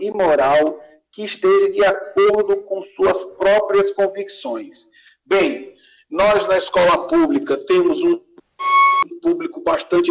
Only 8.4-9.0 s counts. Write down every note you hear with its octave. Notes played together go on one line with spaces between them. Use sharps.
C#6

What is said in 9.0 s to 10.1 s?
público bastante